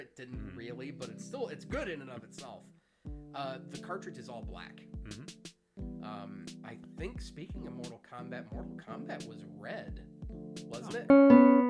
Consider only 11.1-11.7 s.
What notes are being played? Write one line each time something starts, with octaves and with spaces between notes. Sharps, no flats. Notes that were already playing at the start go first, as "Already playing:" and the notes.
Already playing: C#4
B3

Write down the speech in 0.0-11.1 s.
It didn't Mhm. really, but it's still it's good in and of itself. Uh, the cartridge is all black. Mhm. Um, I think speaking of Mortal Kombat, Mortal Kombat was red, wasn't Oh. it?